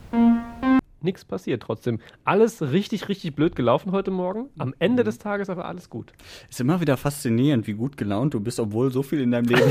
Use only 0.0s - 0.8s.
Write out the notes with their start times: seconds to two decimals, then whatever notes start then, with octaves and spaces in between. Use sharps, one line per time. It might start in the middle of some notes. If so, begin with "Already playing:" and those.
0.13 A#3
0.63 C4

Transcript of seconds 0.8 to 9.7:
nichts passiert trotzdem. Alles richtig, richtig blöd gelaufen heute Morgen. Am Ende des Tages aber alles gut. Ist immer wieder faszinierend, wie gut gelaunt du bist, obwohl so viel in deinem Leben